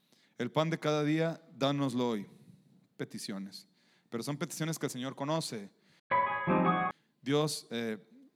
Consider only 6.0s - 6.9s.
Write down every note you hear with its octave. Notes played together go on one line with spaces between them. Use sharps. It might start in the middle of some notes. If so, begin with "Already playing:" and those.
C#5 B5
G#4
F3 G3 C4 D#4
G#4 F#5 C#6 D#6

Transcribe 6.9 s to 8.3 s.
Dios, eh,